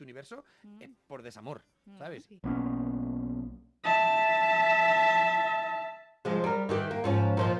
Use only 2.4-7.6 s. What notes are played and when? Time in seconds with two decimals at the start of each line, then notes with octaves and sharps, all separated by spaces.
2.44 B1 A#3 B3 C#4
3.84 E5 A5
6.25 C3 F3 G#3
6.44 G3 A#4
6.69 D#3 E3 G4
6.91 A#3
7.04 G#2 F3 C#4
7.37 A#2 F3 D#4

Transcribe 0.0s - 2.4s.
universo es por desamor, Mm, ¿sabes? sí.